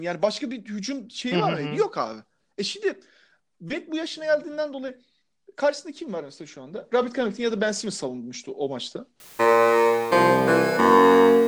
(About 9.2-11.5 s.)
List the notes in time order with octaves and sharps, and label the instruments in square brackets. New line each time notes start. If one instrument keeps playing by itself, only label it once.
[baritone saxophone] A#2
[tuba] C2 [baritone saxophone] F3
[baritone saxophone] E3
[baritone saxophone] F#2 [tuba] A#3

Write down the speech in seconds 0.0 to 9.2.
Yani başka bir hücum şeyi var mı? Yok abi. E şimdi Wade bu yaşına geldiğinden dolayı karşısında kim var mesela şu anda? Robert Covington ya da Ben Simmons savunmuştu o maçta.